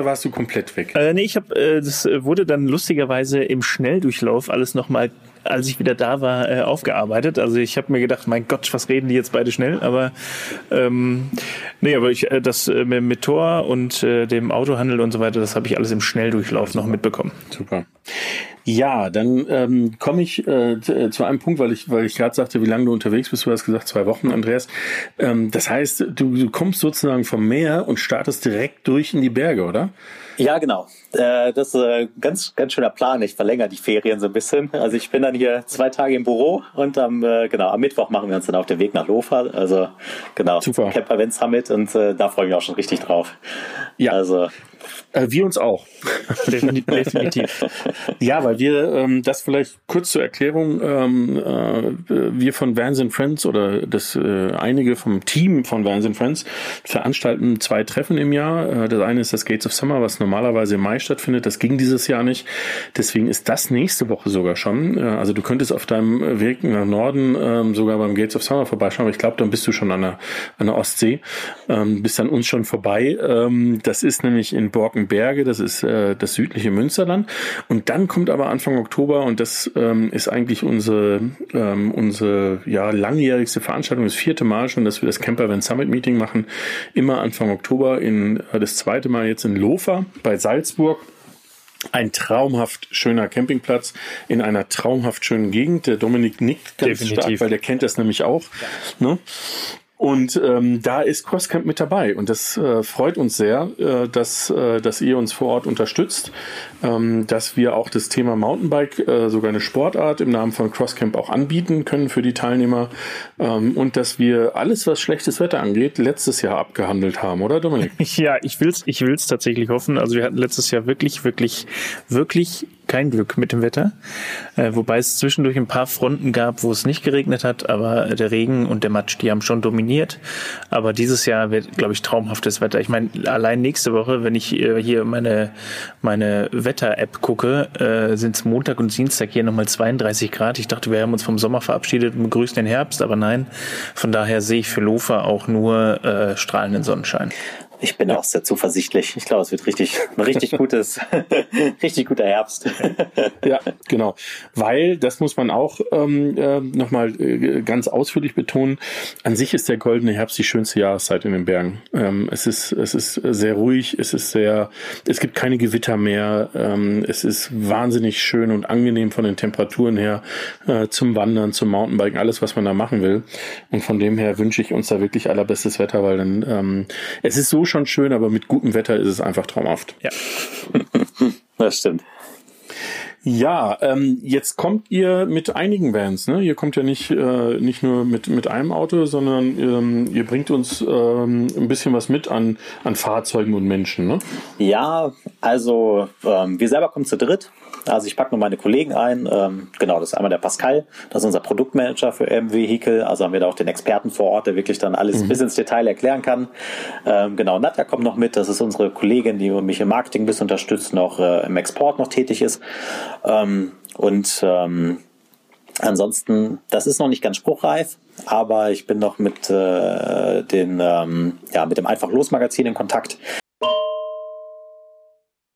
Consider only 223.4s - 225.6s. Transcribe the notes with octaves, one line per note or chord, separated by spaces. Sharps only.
A4 D#5 B5 C6 F7 G7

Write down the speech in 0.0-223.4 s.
warst du komplett weg? Äh, nee, ich habe, äh, das wurde dann lustigerweise im Schnelldurchlauf alles nochmal, als ich wieder da war, äh, aufgearbeitet. Also ich habe mir gedacht, mein Gott, was reden die jetzt beide schnell? Aber ähm, nee, aber ich äh, das äh, mit Tor und äh, dem Autohandel und so weiter, das habe ich alles im Schnelldurchlauf noch mitbekommen. Super. Ja, dann ähm, komme ich äh, äh, zu einem Punkt, weil ich, weil ich gerade sagte, wie lange du unterwegs bist. Du hast gesagt zwei Wochen, Andreas. Ähm, das heißt, du, du kommst sozusagen vom Meer und startest direkt durch in die Berge, oder? Ja, genau. Äh, das ist ein ganz, ganz schöner Plan. Ich verlängere die Ferien so ein bisschen. Also ich bin dann hier zwei Tage im Büro und am, äh, genau, am Mittwoch machen wir uns dann auf den Weg nach Lofa. Also genau, Super. Camper Event Summit und äh, da freue ich mich auch schon richtig drauf. Ja. Also äh, wir uns auch. Definitiv. ja, weil wir, ähm, das vielleicht kurz zur Erklärung, ähm, äh, wir von Vans and Friends oder das äh, einige vom Team von Vans and Friends veranstalten zwei Treffen im Jahr. Äh, das eine ist das Gates of Summer, was normalerweise im Mai stattfindet. Das ging dieses Jahr nicht. Deswegen ist das nächste Woche sogar schon. Äh, also du könntest auf deinem Weg nach Norden ähm, sogar beim Gates of Summer vorbeischauen. Aber ich glaube, dann bist du schon an der, an der Ostsee. Ähm, bist an uns schon vorbei. Ähm, das ist nämlich in Borkenberge, das ist äh, das südliche Münsterland. Und dann kommt aber Anfang Oktober und das ähm, ist eigentlich unsere, ähm, unsere ja, langjährigste Veranstaltung, das vierte Mal schon, dass wir das Camper Event Summit Meeting machen. Immer Anfang Oktober, in äh, das zweite Mal jetzt in Lofa bei Salzburg. ein traumhaft schöner Campingplatz in einer traumhaft schönen Gegend. Der Dominik nickt ganz Definitiv. stark, weil der kennt das nämlich auch. Ne? Und ähm, da ist Crosscamp mit dabei und das äh, freut uns sehr, äh, dass, äh, dass ihr uns vor Ort unterstützt, ähm, dass wir auch das Thema Mountainbike, äh, sogar eine Sportart im Namen von Crosscamp auch anbieten können für die Teilnehmer ähm, und dass wir alles, was schlechtes Wetter angeht, letztes Jahr abgehandelt haben, oder Dominik? Ja, ich will's, ich will's tatsächlich hoffen. Also wir hatten letztes Jahr wirklich, wirklich, wirklich kein Glück mit dem Wetter, äh, wobei es zwischendurch ein paar Fronten gab, wo es nicht geregnet hat, aber der Regen und der Matsch, die haben schon dominiert. Aber dieses Jahr wird, glaube ich, traumhaftes Wetter. Ich meine, allein nächste Woche, wenn ich äh, hier meine meine Wetter-App gucke, äh, sind es Montag und Dienstag hier nochmal 32 Grad. Ich dachte, wir haben uns vom Sommer verabschiedet und begrüßen den Herbst, aber nein. Von daher sehe ich für Lofa auch nur äh, strahlenden Sonnenschein. Ich bin auch sehr zuversichtlich. Ich glaube, es wird richtig, ein richtig gutes, richtig guter Herbst. ja, genau. Weil, das muss man auch ähm, äh, nochmal äh, ganz ausführlich betonen, an sich ist der goldene Herbst die schönste Jahreszeit in den Bergen. Ähm, es ist, es ist sehr ruhig, es ist sehr, es gibt keine Gewitter mehr, ähm, es ist wahnsinnig schön und angenehm von den Temperaturen her äh, zum Wandern, zum Mountainbiken, alles, was man da machen will. Und von dem her wünsche ich uns da wirklich allerbestes Wetter, weil dann ähm, es ist so schon schön, aber mit gutem Wetter ist es einfach traumhaft. Ja, das stimmt. Ja, ähm, jetzt kommt ihr mit einigen Vans, ne? Ihr kommt ja nicht, äh, nicht nur mit, mit einem Auto, sondern ähm, ihr bringt uns ähm, ein bisschen was mit an, an Fahrzeugen und Menschen, ne? Ja, also ähm, wir selber kommen zu dritt. Also ich packe nur meine Kollegen ein. Ähm, genau, das ist einmal der Pascal, das ist unser Produktmanager für M Vehicle. Also haben wir da auch den Experten vor Ort, der wirklich dann alles mhm. bis ins Detail erklären kann. Ähm, genau, Nadja kommt noch mit. Das ist unsere Kollegin, die mich im Marketing ein bisschen unterstützt, noch äh, im Export noch tätig ist. Ähm, und ähm, Ansonsten, das ist noch nicht ganz spruchreif, aber ich bin noch mit äh, den ähm, ja mit dem einfach los Magazin in Kontakt.